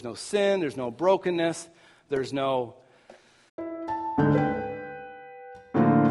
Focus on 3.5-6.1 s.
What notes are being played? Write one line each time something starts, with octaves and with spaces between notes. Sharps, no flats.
E4
A5
D2 G#2 D3 G6
B4 G5
A2 D3 F3 A#3 F4 F#4